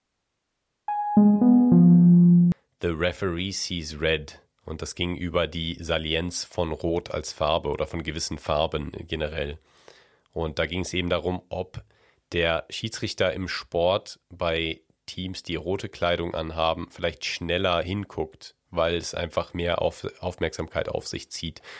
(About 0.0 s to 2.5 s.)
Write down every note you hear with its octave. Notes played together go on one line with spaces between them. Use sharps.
G#5
G#3
B3
F3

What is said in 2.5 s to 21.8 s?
The Referee Sees Red. Und das ging über die Salienz von Rot als Farbe oder von gewissen Farben generell. Und da ging es eben darum, ob der Schiedsrichter im Sport bei Teams, die rote Kleidung anhaben, vielleicht schneller hinguckt weil es einfach mehr auf, Aufmerksamkeit auf sich zieht.